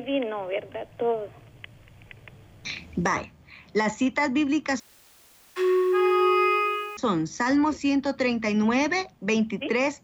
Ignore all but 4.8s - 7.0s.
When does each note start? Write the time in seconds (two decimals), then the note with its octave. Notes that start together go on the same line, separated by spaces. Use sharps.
5.57 F#4
5.93 G#4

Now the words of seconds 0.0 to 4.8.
vino, ¿verdad? Todo. Bye. Las citas bíblicas